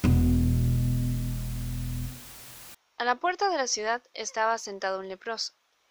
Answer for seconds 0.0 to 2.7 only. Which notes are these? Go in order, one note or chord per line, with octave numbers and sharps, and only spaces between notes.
E1 B2